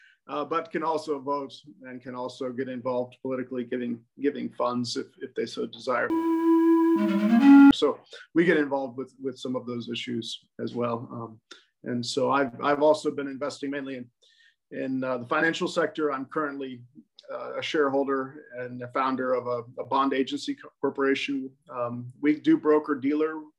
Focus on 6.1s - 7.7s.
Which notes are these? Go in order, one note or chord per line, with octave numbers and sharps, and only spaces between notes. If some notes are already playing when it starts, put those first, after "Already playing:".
Already playing: E4
G#3
G3
G#3
A#3
C#4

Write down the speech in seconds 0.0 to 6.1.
uh, but can also vote and can also get involved politically, giving giving funds if, if they so desire.